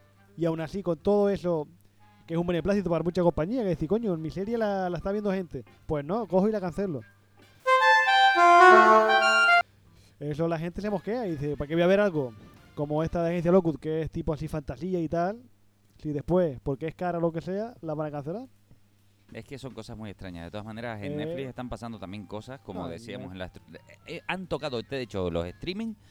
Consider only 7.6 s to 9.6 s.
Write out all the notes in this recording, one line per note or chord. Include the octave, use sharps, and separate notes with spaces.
C5
A5
G5
F4
F#4
A3
G5
F6
F5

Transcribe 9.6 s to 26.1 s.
Eso la gente se mosquea y dice, ¿para qué voy a ver algo como esta de Agencia Locud, que es tipo así fantasía y tal? Si después, porque es cara o lo que sea, la van a cancelar. Es que son cosas muy extrañas. De todas maneras, en Eh. Netflix están pasando también cosas, como decíamos ya. en eh, han tocado, de hecho, los streaming,